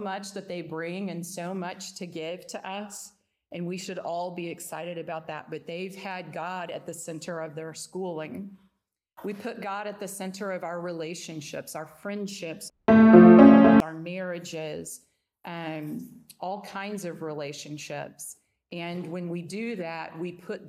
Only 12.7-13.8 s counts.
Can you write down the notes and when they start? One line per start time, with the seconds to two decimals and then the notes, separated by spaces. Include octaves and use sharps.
12.88 A3
13.13 F3
13.39 C#4
13.64 A3